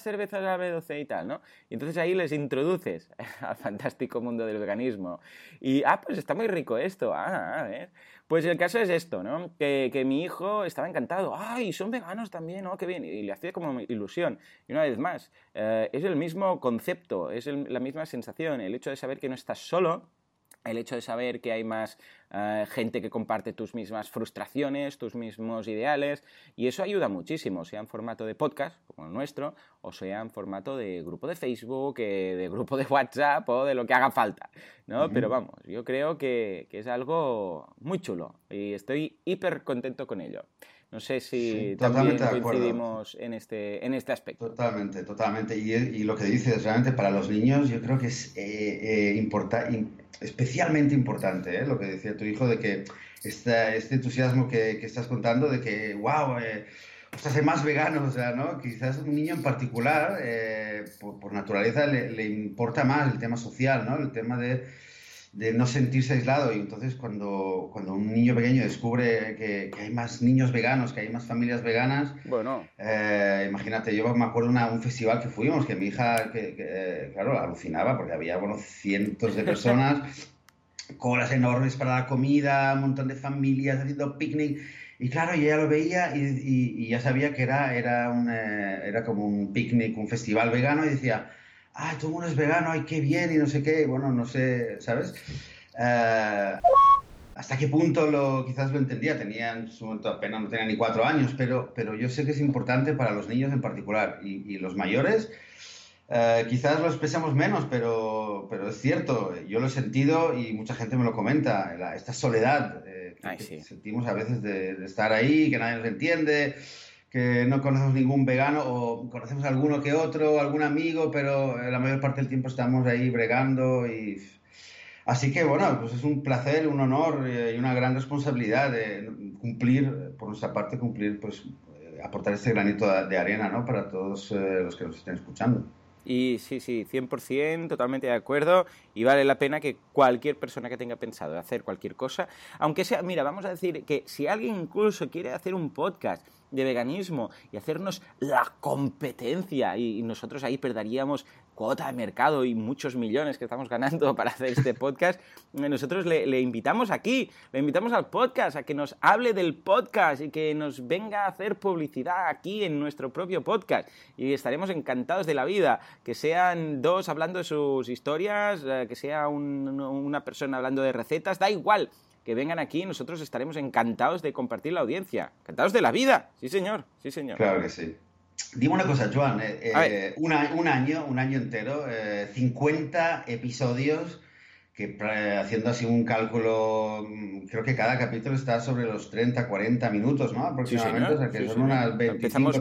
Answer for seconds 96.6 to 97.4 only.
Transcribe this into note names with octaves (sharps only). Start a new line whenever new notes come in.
F5
C5
C#6